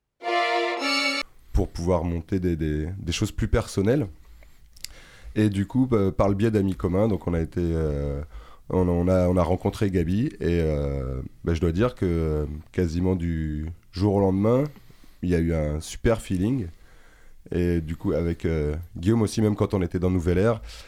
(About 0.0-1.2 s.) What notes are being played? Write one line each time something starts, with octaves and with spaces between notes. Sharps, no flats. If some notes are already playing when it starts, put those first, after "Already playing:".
F4 A#4 D5 E5 F5
C#4 D5 E6 F6 C#7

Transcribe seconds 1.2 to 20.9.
pour pouvoir monter des, choses plus personnelles. Et du coup, bah, par le biais d'amis communs, donc on a été, euh, on, a, on a rencontré Gabi et euh, bah, je dois dire que quasiment du jour au lendemain, il y a eu un super feeling. Et du coup, avec Guillaume aussi, même quand on était dans Nouvelle Air,